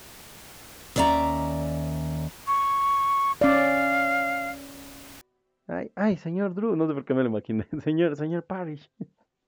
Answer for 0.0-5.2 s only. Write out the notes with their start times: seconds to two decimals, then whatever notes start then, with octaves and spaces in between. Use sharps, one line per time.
0.96 D#2 C#4 D5 E5 A#5
2.47 C#6
3.41 C#4 D5 F5